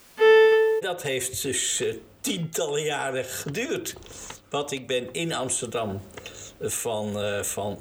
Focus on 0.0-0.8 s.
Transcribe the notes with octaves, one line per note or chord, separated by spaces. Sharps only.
A4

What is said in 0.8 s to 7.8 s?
dat heeft dus eh, tientallen jaren geduurd. Want ik ben in Amsterdam van, eh, van